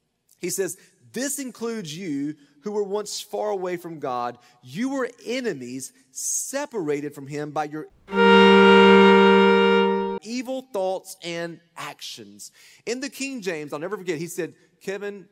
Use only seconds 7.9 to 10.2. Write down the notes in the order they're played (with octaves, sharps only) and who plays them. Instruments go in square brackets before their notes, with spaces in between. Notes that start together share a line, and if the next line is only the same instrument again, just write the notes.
[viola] G3 A#4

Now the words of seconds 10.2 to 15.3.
evil thoughts and actions. In the King James, I'll never forget, he said, Kevin,